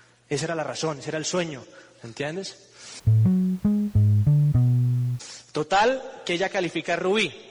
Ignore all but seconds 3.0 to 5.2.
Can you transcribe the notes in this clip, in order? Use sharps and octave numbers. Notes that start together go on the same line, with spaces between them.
A2
F#3
G#3
G#2
D3
B2